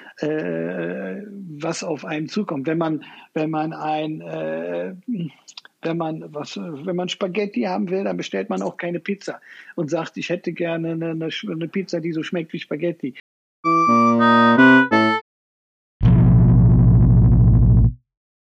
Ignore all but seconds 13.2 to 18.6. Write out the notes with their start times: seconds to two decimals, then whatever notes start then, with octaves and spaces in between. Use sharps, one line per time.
13.65 E3 D6
13.88 A#2
14.20 D#4
14.58 C3 B4
14.92 A2 A4
16.03 A1 B2 F3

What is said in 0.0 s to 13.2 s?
äh, was auf einen zukommt. Wenn man, wenn man ein äh, wenn man was, wenn man Spaghetti haben will, dann bestellt man auch keine Pizza und sagt, ich hätte gerne eine, eine Pizza, die so schmeckt wie Spaghetti.